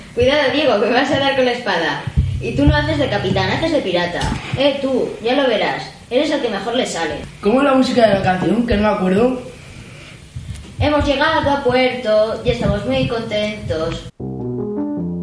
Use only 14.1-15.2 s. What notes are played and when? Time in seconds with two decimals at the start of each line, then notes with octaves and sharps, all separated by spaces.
14.20 C2
14.39 B2
14.58 G#3
14.77 D4
14.97 F2